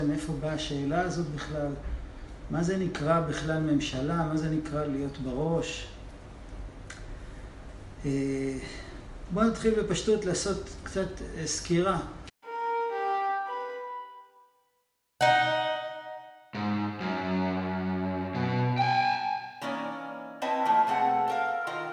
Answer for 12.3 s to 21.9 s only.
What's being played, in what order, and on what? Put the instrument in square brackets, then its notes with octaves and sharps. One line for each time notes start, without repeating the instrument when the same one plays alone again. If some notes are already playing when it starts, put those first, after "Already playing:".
[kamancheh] A#4
G4
B4
[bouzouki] D#4 F#5
[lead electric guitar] G#2
F#2
B2
G5 G#5
[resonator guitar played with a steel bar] E3 A#3 C#4 D#4 D5
C4 E4 B4 D#5 A5
F3 A3 A#3
B2 A3 C4 G#4 F#5
A4 A#4 F5
D#3 F4 A#4 D#5